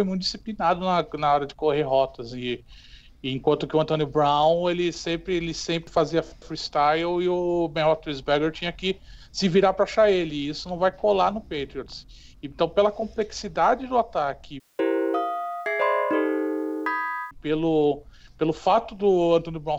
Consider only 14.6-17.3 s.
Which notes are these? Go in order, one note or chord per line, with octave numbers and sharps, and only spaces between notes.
E4 G4 A#4 C5
F5 D#6
G#4 E5 G#6 C7
C5 D5 D#5 B5 C6
D#4 G4 A4 C5
B5 D#6 G6 G#6 B6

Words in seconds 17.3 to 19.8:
pelo, pelo fato do Antonio Brown